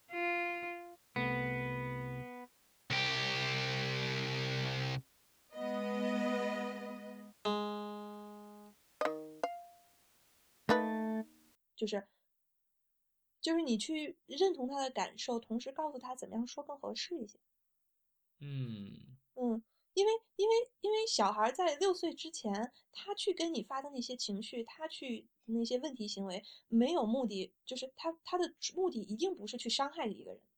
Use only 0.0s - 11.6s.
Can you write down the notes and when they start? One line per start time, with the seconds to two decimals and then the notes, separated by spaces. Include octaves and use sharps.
0.13 F4
1.16 C2 A3 B3
2.90 C2 G4
5.54 G#3 B3 B4 D#5
7.45 G#3
9.01 D#3 D#5
9.43 F5
10.69 A3 A#3 D#4 B4 A5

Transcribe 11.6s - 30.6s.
就是，就是你去认同他的感受，同时告诉他怎么样说更合适一些。嗯嗯。因为，因为，因为小孩在六岁之前，他去跟你发的那些情绪，他去那些问题行为，没有目的，就是他他的目的一定不是去伤害一个人，